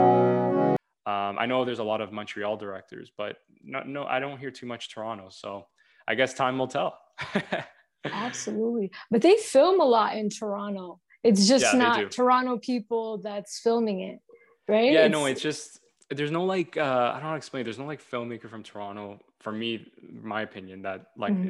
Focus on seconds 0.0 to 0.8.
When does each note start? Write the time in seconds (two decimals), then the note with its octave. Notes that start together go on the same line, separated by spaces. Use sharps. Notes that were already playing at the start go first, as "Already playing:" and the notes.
Already playing: B2 F#3 C#4 F#5
0.49 C#3 E3 G#3 C#4 F#4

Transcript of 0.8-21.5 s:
Um, I know there's a lot of Montreal directors, but no, no, I don't hear too much Toronto. So I guess time will tell. Absolutely, but they film a lot in Toronto. It's just yeah, not Toronto people that's filming it, right? Yeah, it's, no, it's just there's no like uh, I don't know to explain. There's no like filmmaker from Toronto for me, my opinion, that like mm-hmm.